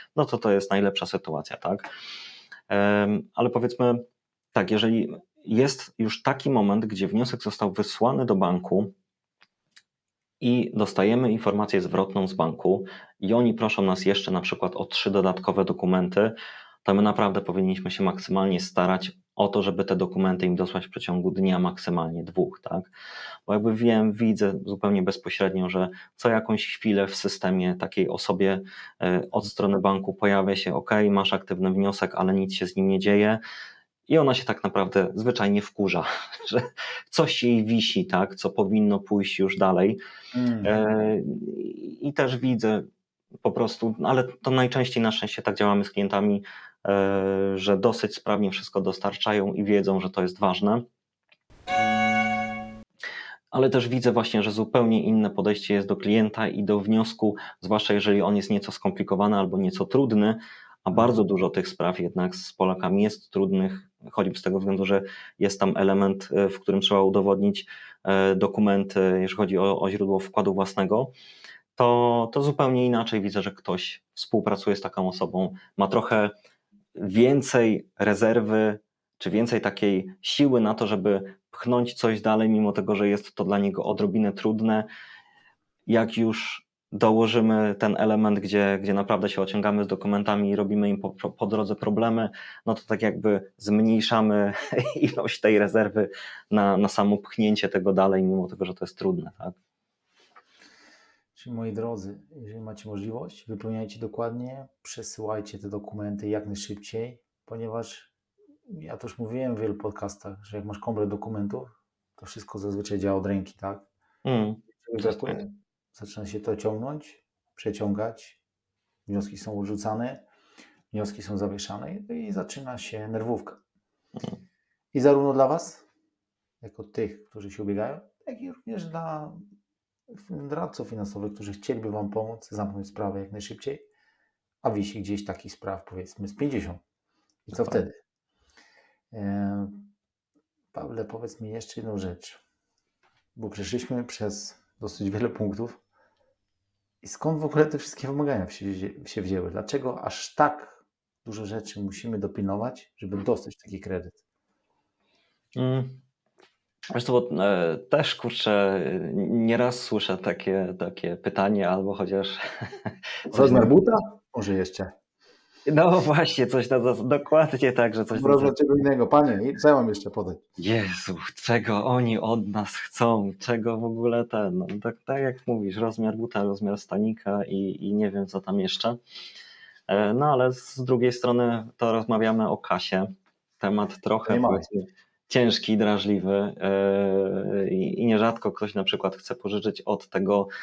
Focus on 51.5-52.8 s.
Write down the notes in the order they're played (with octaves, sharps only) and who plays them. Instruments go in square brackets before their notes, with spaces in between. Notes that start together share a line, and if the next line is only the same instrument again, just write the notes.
[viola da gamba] A2 C#5 [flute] F#5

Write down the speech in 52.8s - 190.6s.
Ale też widzę właśnie, że zupełnie inne podejście jest do klienta i do wniosku, zwłaszcza jeżeli on jest nieco skomplikowany albo nieco trudny, a bardzo dużo tych spraw jednak z Polakami jest trudnych, choćby z tego względu, że jest tam element, e, w którym trzeba udowodnić e, dokumenty, jeżeli chodzi o, o źródło wkładu własnego. To, to zupełnie inaczej widzę, że ktoś współpracuje z taką osobą, ma trochę więcej rezerwy, czy więcej takiej siły na to, żeby pchnąć coś dalej, mimo tego, że jest to dla niego odrobinę trudne. Jak już dołożymy ten element, gdzie, gdzie naprawdę się ociągamy z dokumentami i robimy im po, po drodze problemy, no to tak jakby zmniejszamy ilość tej rezerwy na, na samo pchnięcie tego dalej, mimo tego, że to jest trudne. Tak? Czyli moi drodzy, jeżeli macie możliwość, wypełniajcie dokładnie, przesyłajcie te dokumenty jak najszybciej, ponieważ ja to już mówiłem w wielu podcastach, że jak masz komplet dokumentów, to wszystko zazwyczaj działa od ręki, tak? Mm. Brakuje, zaczyna się to ciągnąć, przeciągać, wnioski są odrzucane, wnioski są zawieszane i zaczyna się nerwówka. I zarówno dla Was, jako tych, którzy się ubiegają, jak i również dla radców finansowych, którzy chcieliby Wam pomóc zamknąć sprawę jak najszybciej, a wisi gdzieś takich spraw powiedzmy z 50. I co wtedy? E, Pawle, powiedz mi jeszcze jedną rzecz, bo przeszliśmy przez dosyć wiele punktów. I skąd w ogóle te wszystkie wymagania się wzięły? Dlaczego aż tak dużo rzeczy musimy dopilnować, żeby dostać taki kredyt? Mm. Wiesz to bo e, też kurczę, nieraz słyszę takie, takie pytanie, albo chociaż. Rozmiar buta? Może jeszcze. No właśnie, coś na dokładnie tak, że coś. Rozmiar czego innego. Panie, co ja mam jeszcze podać? Jezu, czego oni od nas chcą, czego w ogóle ten. No, tak, tak jak mówisz, rozmiar buta, rozmiar stanika i, i nie wiem co tam jeszcze. E, no ale z drugiej strony to rozmawiamy o kasie. Temat trochę ciężki, drażliwy yy, i nierzadko ktoś na przykład chce pożyczyć od tego